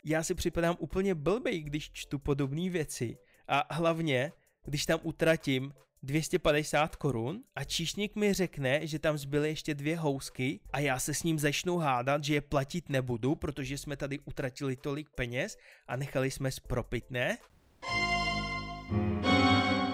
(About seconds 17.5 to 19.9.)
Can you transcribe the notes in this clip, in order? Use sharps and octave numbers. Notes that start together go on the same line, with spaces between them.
G#1 F5 C6
F2 G#2
G2 C4 C#4 F#5 C#6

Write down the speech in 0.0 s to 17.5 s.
Já si připadám úplně blbej, když čtu podobné věci. A hlavně, když tam utratím 250 korun a číšník mi řekne, že tam zbyly ještě dvě housky a já se s ním začnu hádat, že je platit nebudu, protože jsme tady utratili tolik peněz a nechali jsme spropitné.